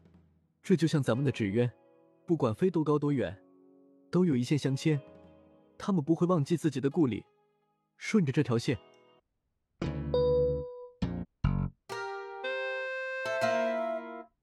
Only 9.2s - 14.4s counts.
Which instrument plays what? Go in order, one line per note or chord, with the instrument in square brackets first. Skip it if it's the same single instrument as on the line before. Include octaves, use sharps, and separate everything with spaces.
[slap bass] D2 C#3 E3
[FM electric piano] B4
[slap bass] A#1 F2 A#2
F#1
[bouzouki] G4 A#4
[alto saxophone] C5
[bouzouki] A4 [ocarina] E5
[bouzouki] A#3 E4 F4